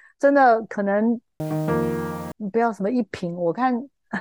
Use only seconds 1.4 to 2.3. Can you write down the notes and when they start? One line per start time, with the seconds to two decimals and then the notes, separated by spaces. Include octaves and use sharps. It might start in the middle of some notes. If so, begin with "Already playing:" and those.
Already playing: D#3
1.51 D#3
1.68 F2 A#3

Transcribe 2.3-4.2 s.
不要什么一瓶，我看